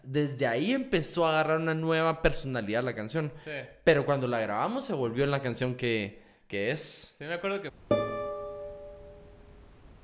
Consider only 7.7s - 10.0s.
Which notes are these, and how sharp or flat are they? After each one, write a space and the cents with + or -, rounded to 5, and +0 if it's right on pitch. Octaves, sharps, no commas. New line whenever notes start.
G#4 -10 D5 +0